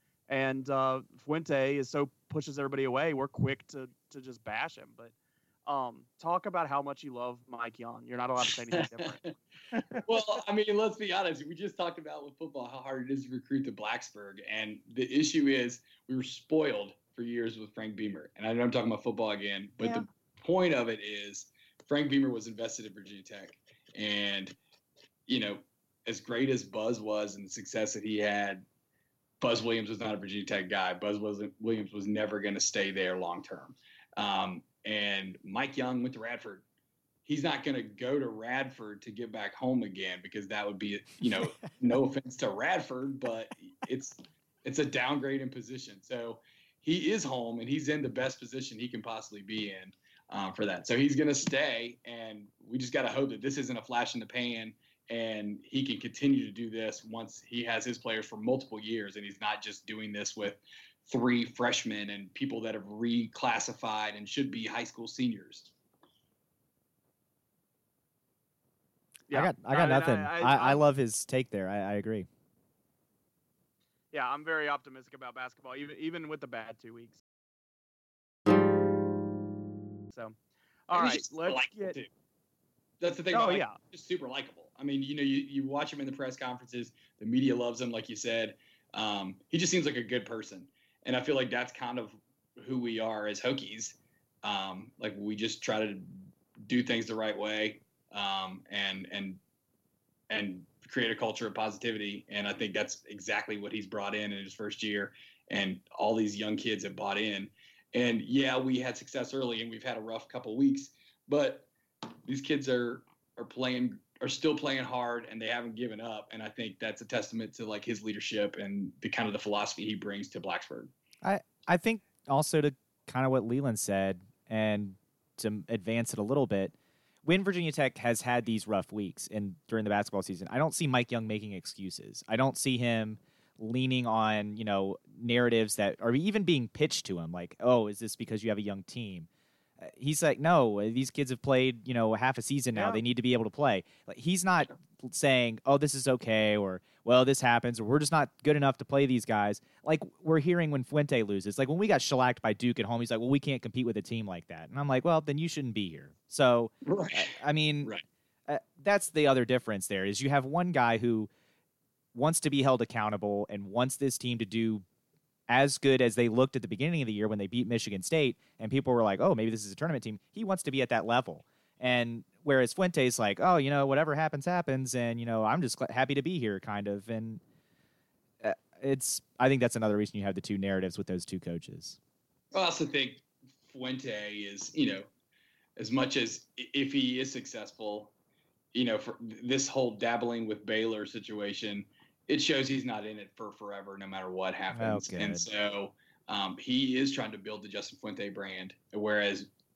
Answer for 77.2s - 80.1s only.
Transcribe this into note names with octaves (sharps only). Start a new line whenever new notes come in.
G#2 F3 G3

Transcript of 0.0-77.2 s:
And uh, Fuente is so pushes everybody away. We're quick to to just bash him, but um, talk about how much you love Mike Young. You're not allowed to say anything different. well, I mean, let's be honest. We just talked about with football how hard it is to recruit to Blacksburg, and the issue is we were spoiled for years with Frank Beamer. And I know I'm talking about football again, but yeah. the point of it is Frank Beamer was invested in Virginia Tech, and you know, as great as Buzz was and the success that he had, Buzz Williams was not a Virginia Tech guy. Buzz Williams was never going to stay there long term. Um, and Mike Young went to Radford. He's not going to go to Radford to get back home again because that would be, you know, no offense to Radford, but it's it's a downgrade in position. So he is home and he's in the best position he can possibly be in uh, for that. So he's going to stay, and we just got to hope that this isn't a flash in the pan and he can continue to do this once he has his players for multiple years and he's not just doing this with three freshmen and people that have reclassified and should be high school seniors. Yeah, I got I got I, nothing. I, I, I, love his take there. I, agree. Yeah, I'm very optimistic about basketball, even even with the bad two weeks.